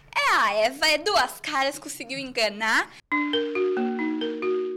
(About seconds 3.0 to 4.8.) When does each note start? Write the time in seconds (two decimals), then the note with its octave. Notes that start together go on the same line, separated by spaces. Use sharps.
3.12 D4
3.33 A#4
3.55 F#4
3.77 A#3
3.99 D#4
4.21 A#4
4.42 F#4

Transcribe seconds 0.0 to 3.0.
é a Eva, é duas caras, conseguiu enganar.